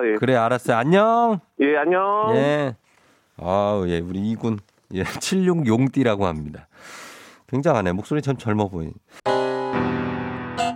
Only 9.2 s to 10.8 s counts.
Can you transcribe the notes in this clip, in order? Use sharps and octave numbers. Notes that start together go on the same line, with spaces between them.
C3 D4 D#5 G#5 B5
E2 G2 B2
B3 F5 A5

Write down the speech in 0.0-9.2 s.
예. 그래, 알았어요. 안녕. 예, 안녕. 예. 아우, 예, 우리 이군. 예, 76용띠라고 합니다. 굉장하네. 목소리 참 젊어 보인.